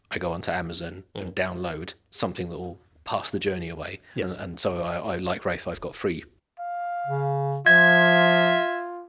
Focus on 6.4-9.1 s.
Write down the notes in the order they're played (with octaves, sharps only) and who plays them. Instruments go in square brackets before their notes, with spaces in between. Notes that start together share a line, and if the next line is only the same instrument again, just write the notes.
[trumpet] F5
[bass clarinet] C#3
[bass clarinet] F3 [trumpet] F4 [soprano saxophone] E5 [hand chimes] G#6